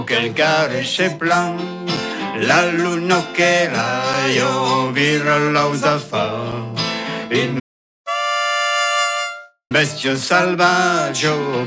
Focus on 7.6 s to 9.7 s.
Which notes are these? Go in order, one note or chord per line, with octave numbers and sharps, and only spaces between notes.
D5 F5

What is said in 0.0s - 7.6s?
que el care se plan. La luna que la yo vira la usafa In